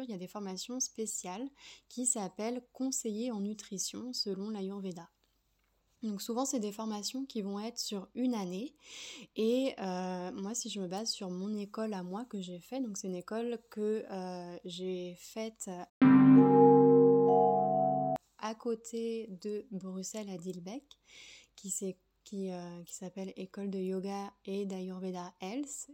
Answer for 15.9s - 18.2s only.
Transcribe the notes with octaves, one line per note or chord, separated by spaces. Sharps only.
D3 G3 C4
F#4 A#4 G#5
E5 F#5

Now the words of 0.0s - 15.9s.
il y a des formations spéciales qui s'appellent conseiller en nutrition selon l'Ayurveda. Donc souvent c'est des formations qui vont être sur une année et euh, moi si je me base sur mon école à moi que j'ai fait, donc c'est une école que j'ai faite